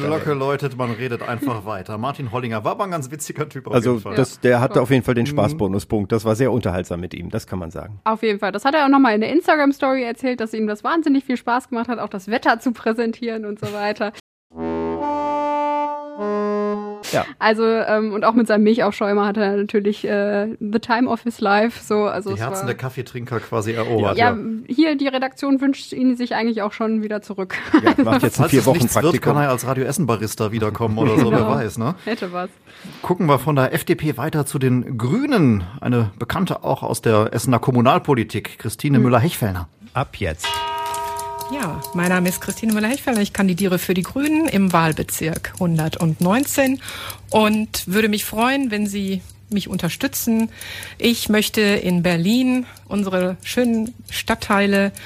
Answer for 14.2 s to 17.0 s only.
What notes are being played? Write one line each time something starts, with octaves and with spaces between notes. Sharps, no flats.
E2
D4
G#3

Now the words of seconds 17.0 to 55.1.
Ja. Also, ähm, und auch mit seinem Milchaufschäumer hat er natürlich äh, the time of his life. So, also die Herzen war, der Kaffeetrinker quasi erobert. ja, hier die Redaktion wünscht ihn sich eigentlich auch schon wieder zurück. macht jetzt ein Falls vier Wochen nichts wird, kann er als Radio Essen Barista wiederkommen oder so, wer Genau. weiß, ne? Hätte was. Gucken wir von der FDP weiter zu den Grünen. Eine Bekannte auch aus der Essener Kommunalpolitik, Christine Müller-Hechfellner. Ab jetzt. Ja, mein Name ist Christine Müller-Hechfelder. Ich kandidiere für die Grünen im Wahlbezirk 119 und würde mich freuen, wenn Sie mich unterstützen. Ich möchte in Berlin unsere schönen Stadtteile